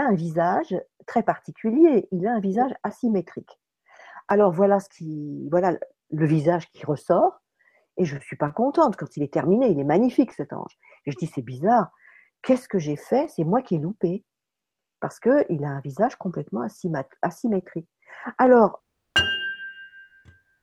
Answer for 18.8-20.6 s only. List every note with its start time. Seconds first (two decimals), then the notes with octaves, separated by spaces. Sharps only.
19.16 G6 F7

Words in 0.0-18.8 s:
a un visage très particulier. Il a un visage asymétrique. Alors, voilà, ce qui, voilà le visage qui ressort. Et je ne suis pas contente. Quand il est terminé, il est magnifique, cet ange. Et je dis, c'est bizarre. Qu'est-ce que j'ai fait? C'est moi qui ai loupé parce qu'il a un visage complètement asymétrique. Alors,